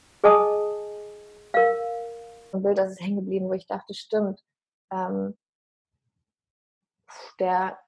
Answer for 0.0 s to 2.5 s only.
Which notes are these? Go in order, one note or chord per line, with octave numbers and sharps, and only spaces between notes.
G#4 D#5 G#5 A5 D#6
A#4 F5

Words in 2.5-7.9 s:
ein Bild, das ist hängen geblieben, wo ich dachte, stimmt, ähm, der,